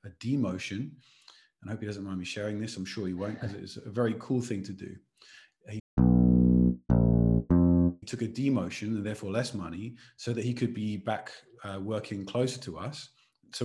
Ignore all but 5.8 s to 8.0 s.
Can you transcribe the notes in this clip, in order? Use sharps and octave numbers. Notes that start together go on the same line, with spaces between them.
B1
A#1
F2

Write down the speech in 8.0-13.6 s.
took a demotion and therefore less money so that he could be back uh, working closer to us so